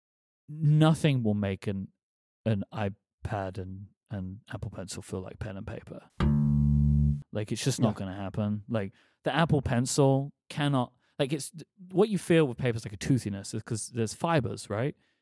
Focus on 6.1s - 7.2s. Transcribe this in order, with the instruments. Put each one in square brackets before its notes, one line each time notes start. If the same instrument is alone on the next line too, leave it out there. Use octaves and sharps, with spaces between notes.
[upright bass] D2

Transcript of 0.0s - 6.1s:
Nothing will make an an iPad and and Apple Pencil feel like pen and paper.